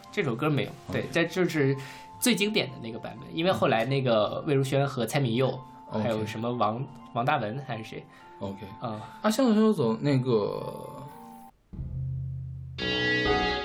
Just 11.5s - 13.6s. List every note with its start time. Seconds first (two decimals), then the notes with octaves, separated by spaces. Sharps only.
11.73 E2 C3
12.79 B1 C#4
13.25 E4 G#4 F#5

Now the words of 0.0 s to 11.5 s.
这首歌没有，对，这就是最经典的那个版本，因为后来那个魏如萱和蔡明佑，还有什么王王大文还是谁？OK 啊、啊，向左向右走那个，